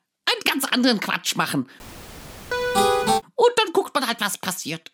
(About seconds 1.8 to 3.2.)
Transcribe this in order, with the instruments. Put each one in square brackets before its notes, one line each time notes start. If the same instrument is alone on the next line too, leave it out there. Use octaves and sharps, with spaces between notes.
[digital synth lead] B4
[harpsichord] G4 G#4
A3 G4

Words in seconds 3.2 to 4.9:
Und dann guckt man halt, was passiert.